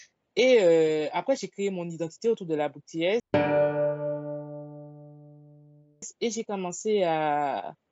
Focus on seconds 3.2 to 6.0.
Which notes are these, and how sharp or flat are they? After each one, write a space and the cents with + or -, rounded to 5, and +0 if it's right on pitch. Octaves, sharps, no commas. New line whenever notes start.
D3 +10 D4 +0 A#4 +30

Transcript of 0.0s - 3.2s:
Et euh, après, j'ai créé mon identité autour de la boutique